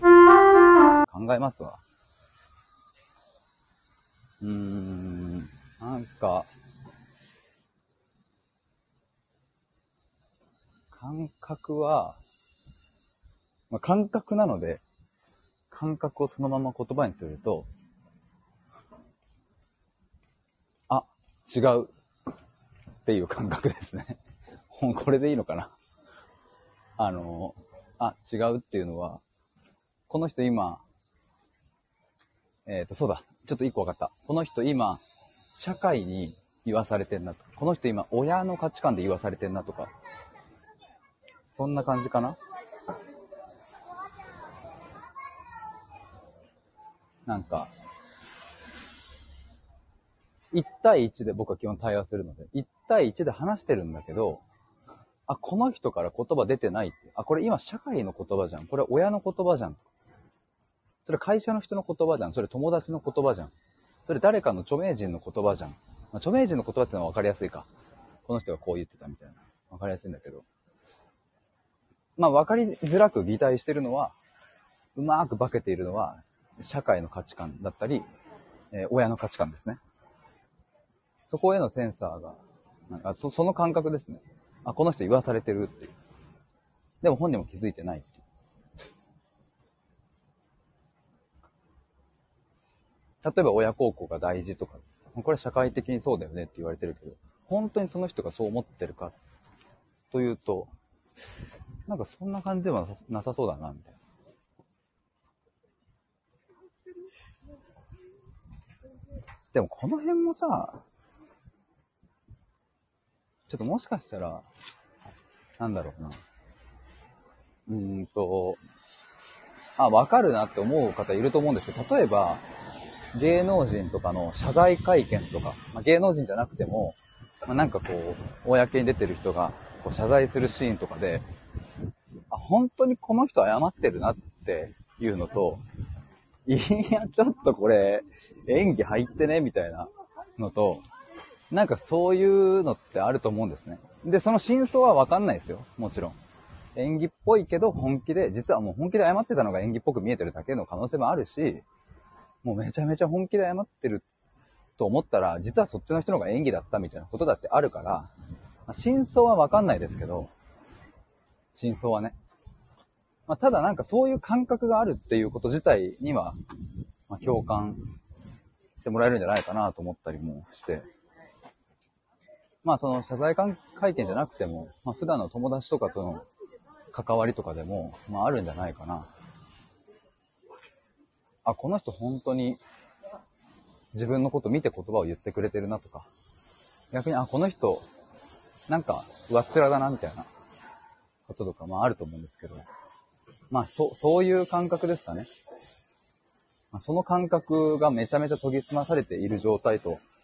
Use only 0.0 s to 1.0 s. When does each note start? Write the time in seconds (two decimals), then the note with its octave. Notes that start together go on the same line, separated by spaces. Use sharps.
0.04 F4
0.29 G4
0.54 F4
0.79 D4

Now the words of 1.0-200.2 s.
考えますわ。うーん、なんか、感覚は、まあ、感覚なので、感覚をそのまま言葉にすると、あ、違うっていう感覚ですね。これでいいのかなあの、あ、違うっていうのは、この人今、えっ、ー、と、そうだ。ちょっと一個分かった。この人今、社会に言わされてんなと。この人今、親の価値観で言わされてんなとか。そんな感じかな？なんか、1対1で僕は基本対話するので、1対1で話してるんだけど、あ、この人から言葉出てないって。あ、これ今社会の言葉じゃん。これ親の言葉じゃん。それ会社の人の言葉じゃん。それ友達の言葉じゃん。それ誰かの著名人の言葉じゃん。まあ、著名人の言葉ってのは分かりやすいか。この人がこう言ってたみたいな。分かりやすいんだけど。まあ分かりづらく擬態してるのは、うまく化けているのは、社会の価値観だったり、えー、親の価値観ですね。そこへのセンサーが、なんかそその感覚ですね。あ、この人言わされてるっていう。でも本人も気づいてないっていう。例えば親孝行が大事とか、これ社会的にそうだよねって言われてるけど、本当にその人がそう思ってるかというと、なんかそんな感じではなさそうだな、みたいな。でもこの辺もさ、ちょっともしかしたら、なんだろうな。うーんと、あ、わかるなって思う方いると思うんですけど、例えば、芸能人とかの謝罪会見とか、まあ、芸能人じゃなくても、まあ、なんかこう、公に出てる人がこう謝罪するシーンとかで、あ、本当にこの人謝ってるなっていうのと、いや、ちょっとこれ、演技入ってね、みたいなのと、なんかそういうのってあると思うんですね。で、その真相はわかんないですよ。もちろん。演技っぽいけど本気で、実はもう本気で謝ってたのが演技っぽく見えてるだけの可能性もあるし、もうめちゃめちゃ本気で謝ってると思ったら、実はそっちの人の方が演技だったみたいなことだってあるから、まあ、真相はわかんないですけど、真相はね。まあ、ただなんかそういう感覚があるっていうこと自体には、まあ、共感してもらえるんじゃないかなと思ったりもして、まあその謝罪会見じゃなくても、まあ普段の友達とかとの関わりとかでも、まああるんじゃないかな。あ、この人本当に自分のこと見て言葉を言ってくれてるなとか、逆に、あ、この人、なんか上っ面だなみたいなこととか、まああると思うんですけど、まあそ、そういう感覚ですかね。ま、その感覚がめちゃめちゃ研ぎ澄まされている状態と